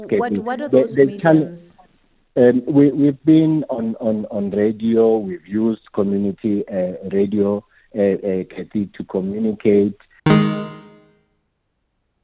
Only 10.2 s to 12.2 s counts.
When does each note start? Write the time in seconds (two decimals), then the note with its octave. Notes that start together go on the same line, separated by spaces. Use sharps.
10.26 D#3 G#3